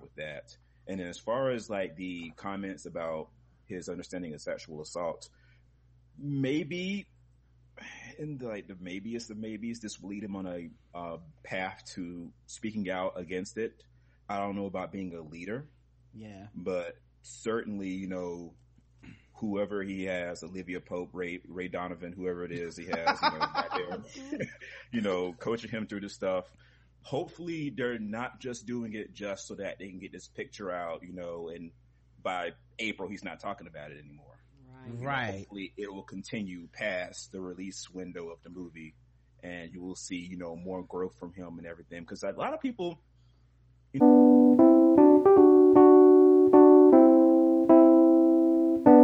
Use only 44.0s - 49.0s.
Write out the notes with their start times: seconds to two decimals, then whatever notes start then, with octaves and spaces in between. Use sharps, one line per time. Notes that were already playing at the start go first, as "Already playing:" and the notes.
Already playing: B3 D4
44.59 C4 E4
44.98 D4 F#4
45.26 G4
45.37 D4 F#4
45.75 D4 F#4
46.53 D4 F#4
46.93 C4 E4
47.70 C4 E4
48.86 B3 D4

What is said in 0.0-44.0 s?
with that. And then as far as like the comments about his understanding of sexual assault, maybe and like the maybe the maybes, this will lead him on a uh, path to speaking out against it. I don't know about being a leader. Yeah. But certainly, you know, whoever he has, Olivia Pope, Ray, Ray Donovan, whoever it is he has, you know, there, you know, coaching him through this stuff. Hopefully they're not just doing it just so that they can get this picture out, you know, and by April he's not talking about it anymore. Right. hopefully it will continue past the release window of the movie and you will see, you know, more growth from him and everything. Cause a lot of people, you